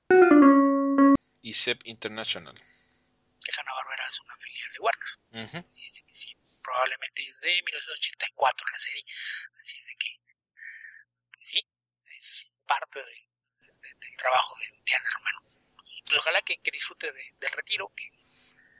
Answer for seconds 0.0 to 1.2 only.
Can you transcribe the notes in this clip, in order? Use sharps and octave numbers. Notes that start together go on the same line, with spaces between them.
F#4
F4
D4
C#4
C#4